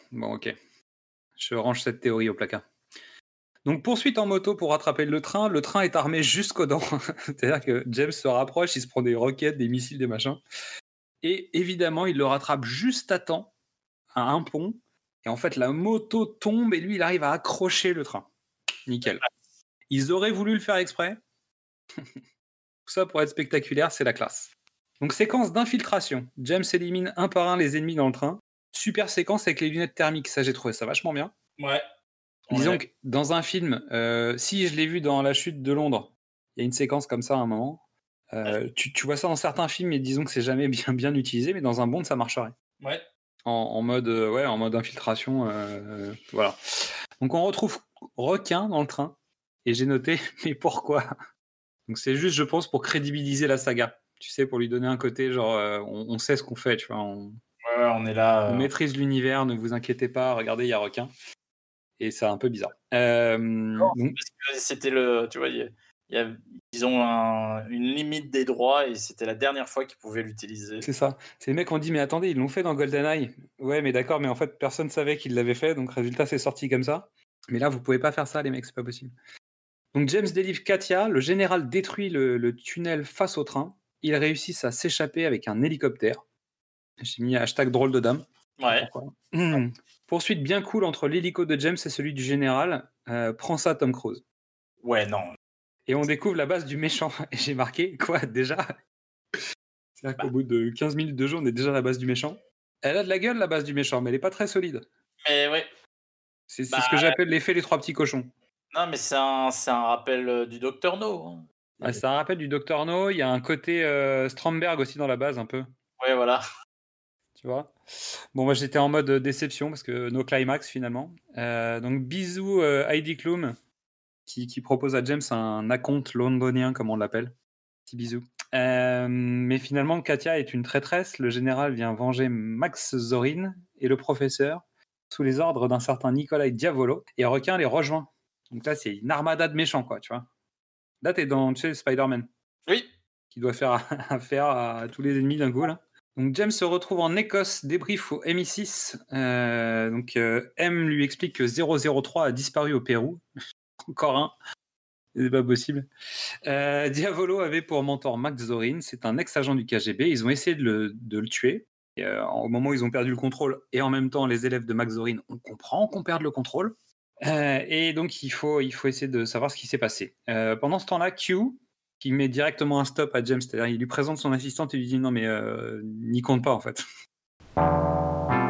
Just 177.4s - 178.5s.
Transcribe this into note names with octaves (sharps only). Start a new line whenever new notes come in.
E2 D3 F3
B2 G3 C4 F4 A4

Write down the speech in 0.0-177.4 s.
Bon, ok. Je range cette théorie au placard. Donc, poursuite en moto pour rattraper le train. Le train est armé jusqu'aux dents. C'est-à-dire que James se rapproche, il se prend des roquettes, des missiles, des machins. Et évidemment, il le rattrape juste à temps, à un pont. Et en fait, la moto tombe et lui, il arrive à accrocher le train. Nickel. Ils auraient voulu le faire exprès. Tout ça pour être spectaculaire, c'est la classe. Donc, séquence d'infiltration. James élimine un par un les ennemis dans le train. Super séquence avec les lunettes thermiques, ça j'ai trouvé ça vachement bien. Ouais. On Disons que dans un film, euh, si je l'ai vu dans La chute de Londres, il y a une séquence comme ça à un moment. Euh, tu, tu vois ça dans certains films et disons que c'est jamais bien bien utilisé, mais dans un Bond ça marcherait. Ouais. En, en mode euh, ouais, en mode infiltration, euh, voilà. Donc on retrouve requin dans le train et j'ai noté mais pourquoi? Donc c'est juste je pense pour crédibiliser la saga. Tu sais pour lui donner un côté genre euh, on, on sait ce qu'on fait, tu vois. On, Ouais, on est là. on euh, maîtrise l'univers, ne vous inquiétez pas, regardez, il y a requin. Et c'est un peu bizarre. Euh, donc, parce que C'était le. Tu vois, il y a- ils ont un- une limite des droits et c'était la dernière fois qu'ils pouvaient l'utiliser. c'est ça. C'est les mecs qui ont dit, mais attendez, ils l'ont fait dans GoldenEye. Ouais, mais d'accord, mais en fait, personne savait qu'ils l'avaient fait, donc résultat, c'est sorti comme ça. Mais là, vous pouvez pas faire ça, les mecs, c'est pas possible. Donc James délivre Katia, le général détruit le, le tunnel face au train. Ils réussissent à s'échapper avec un hélicoptère. J'ai mis hashtag drôle de dame. Ouais. Hmm. Poursuite bien cool entre l'hélico de James et celui du général. Euh, prends ça, Tom Cruise. Ouais, non. Et on découvre la base du méchant. Et j'ai marqué, quoi, déjà? C'est-à-dire qu'au bout de 15 minutes de jeu, on est déjà à la base du méchant. Elle a de la gueule, la base du méchant, mais elle est pas très solide. Mais ouais. C'est c'est Bah, ce que j'appelle l'effet les trois petits cochons. Non, mais c'est un, c'est un rappel euh, du Docteur No. hein. Ah, ça rappelle du Dr No, il y a un côté euh, Stromberg aussi dans la base, un peu. Ouais, voilà. Tu vois Bon, moi j'étais en mode déception parce que no climax finalement. Euh, donc bisous euh, Heidi Klum qui, qui propose à James un acompte londonien comme on l'appelle. Petit bisou. Euh, mais finalement Katia est une traîtresse. Le général vient venger Max Zorin et le professeur sous les ordres d'un certain Nikolai Diavolo et requin les rejoint. Donc là c'est une armada de méchants quoi, tu vois. Là t'es dans tu sais, Spider-Man Oui. qui doit faire affaire à tous les ennemis d'un coup là. Donc James se retrouve en Écosse, débrief au MI6. Euh, donc euh, M lui explique que 003 a disparu au Pérou. Encore un. C'est pas possible. Euh, Diavolo avait pour mentor Max Zorin. C'est un ex-agent du KGB. Ils ont essayé de le, de le tuer. Au moment où ils ont perdu le contrôle, et en même temps, les élèves de Max Zorin, on comprend qu'on perde le contrôle. Et donc, il faut, il faut essayer de savoir ce qui s'est passé. Pendant ce temps-là, Q, qui met directement un stop à James, c'est-à-dire il lui présente son assistante et lui dit non, mais euh, n'y compte pas en fait.